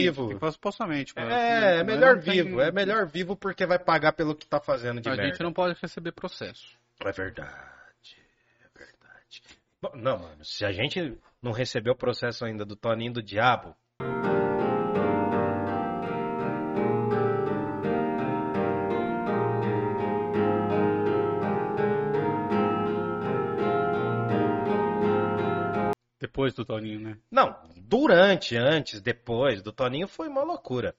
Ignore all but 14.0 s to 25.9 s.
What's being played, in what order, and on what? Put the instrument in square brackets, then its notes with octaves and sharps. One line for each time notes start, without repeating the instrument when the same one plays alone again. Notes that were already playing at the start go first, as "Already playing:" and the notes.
Already playing: [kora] C3 F3 A#3 D#4 F4
G2 D#3 G3 D4
F3 G#3 C4
G2 D#3 A#3 D4
G2 D#3 G3 D4
F3 C4 G4
C3 D#3 A#3
C3 D#3 G3
A#2 G#3 D4
D3 G3 C4 G4
G#2 G3 D4
D#3 G3 A#3 D#4
C3 D#3 A#3
G2 D#3 G3 A#3
F3 A#3 F4
A#2 G#3 D#4 G4
G#2 G3 A#3
F3 G#3 D#4
G#2 F3 G#3 C4
D#3 G#3 D#4
C3 F3 C4
D#3 G#3 D4 G4
D3 G#3 D4
G#2 D#3 A#3 D#4
G#2 F3 G#3 C4
F3 C4 F4
C3 D#3 G#3 C4
F3 G#3 C4 F4
A#2 F3 C4 F4
G#2 G3 A#3 D#4
F3 G#3 D#4
G#2 F3 C4 F4
C3 F3 C4 F4
F3 G#3 D#4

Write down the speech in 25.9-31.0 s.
Depois do Toninho, né? não, durante, antes, depois, do Toninho foi uma loucura.